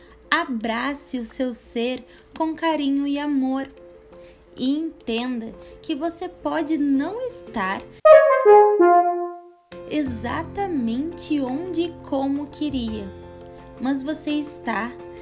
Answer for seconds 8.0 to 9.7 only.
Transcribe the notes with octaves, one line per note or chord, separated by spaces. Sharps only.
D#5
C#5
C5
G#4
F4